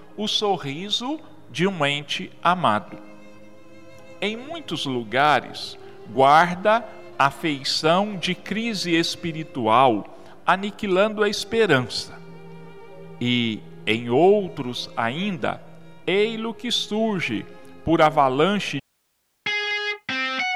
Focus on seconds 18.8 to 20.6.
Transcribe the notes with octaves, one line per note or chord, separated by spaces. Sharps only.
G#4
C4
F#5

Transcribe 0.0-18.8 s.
o sorriso de um ente amado. Em muitos lugares, guarda a feição de crise espiritual, aniquilando a esperança. E, em outros ainda, ei-lo que surge por avalanche